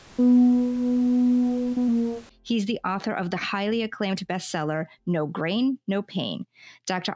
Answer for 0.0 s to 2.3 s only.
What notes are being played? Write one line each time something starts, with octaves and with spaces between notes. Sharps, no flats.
B3
B3
A#3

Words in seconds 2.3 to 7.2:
He's the author of the highly acclaimed bestseller, No Grain, No Pain. Dr.